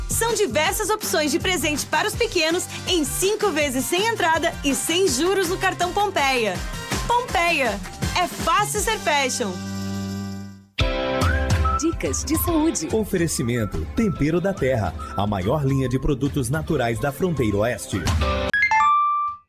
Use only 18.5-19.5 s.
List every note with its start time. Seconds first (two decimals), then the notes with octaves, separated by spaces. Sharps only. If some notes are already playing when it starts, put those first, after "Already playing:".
18.54 G#6
18.62 C7
18.71 A5
18.80 D6